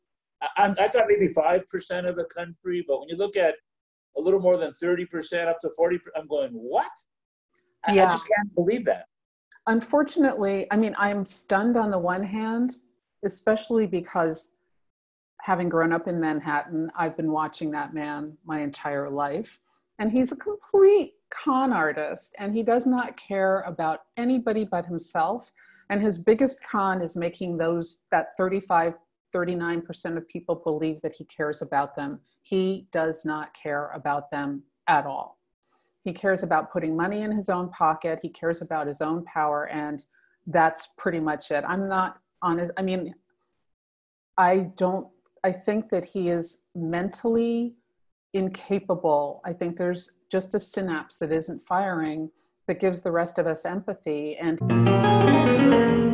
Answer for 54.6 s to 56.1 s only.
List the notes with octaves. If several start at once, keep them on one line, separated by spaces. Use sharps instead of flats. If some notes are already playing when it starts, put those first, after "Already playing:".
Already playing: B1
A#2
G3 G4
A#2 G#4
E2 G4
C#4
D#4
E2
B3
B2 C#4
E2 A#3
E2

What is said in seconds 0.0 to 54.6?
I, I thought maybe 5% of the country, but when you look at a little more than 30% up to 40, I'm going, what? I, yeah. I just can't believe that. Unfortunately, I mean, I'm stunned on the one hand, especially because having grown up in Manhattan, I've been watching that man my entire life. And he's a complete con artist, and he does not care about anybody but himself. And his biggest con is making those that 35 39% of people believe that he cares about them. He does not care about them at all. He cares about putting money in his own pocket. He cares about his own power. And that's pretty much it. I'm not honest. I mean, I don't, I think that he is mentally incapable. I think there's just a synapse that isn't firing that gives the rest of us empathy. And